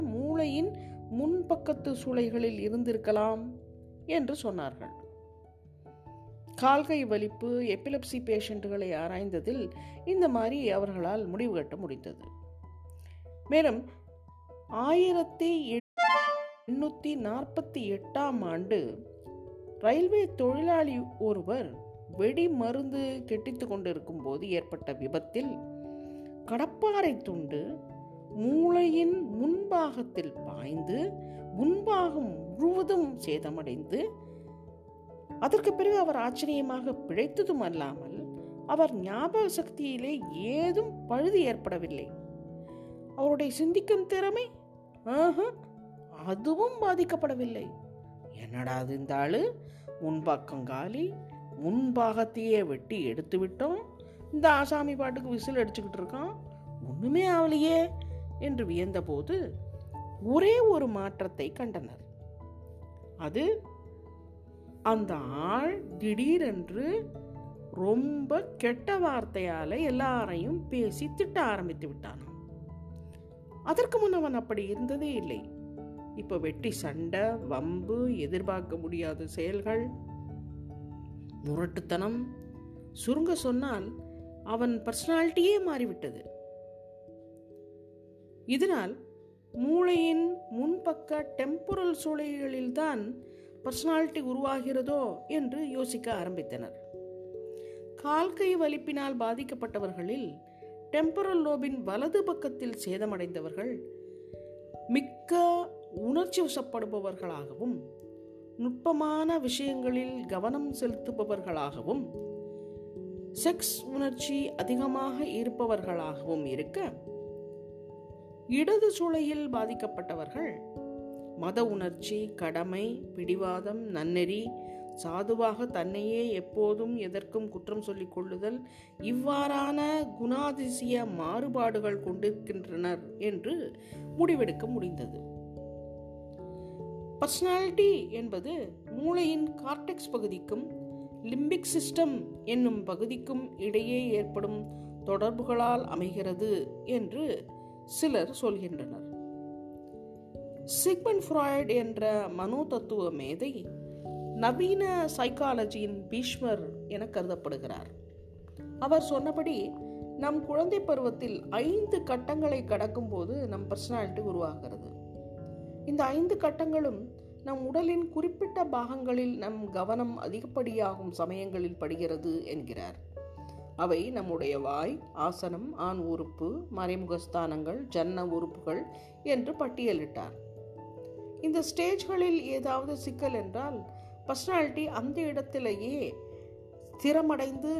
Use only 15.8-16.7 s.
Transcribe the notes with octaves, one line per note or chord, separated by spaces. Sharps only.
F5
A5
C6
D5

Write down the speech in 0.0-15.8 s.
மூளையின் முன்பக்கத்து சூளைகளில் இருந்திருக்கலாம் என்று சொன்னார்கள். கால்கை வலிப்பு எபிலப்சி பேஷண்ட்டுகளை ஆராய்ந்ததில் இந்த மாதிரி அவர்களால் முடிவு கட்ட முடிந்தது. மேலும் ஆயிரத்தி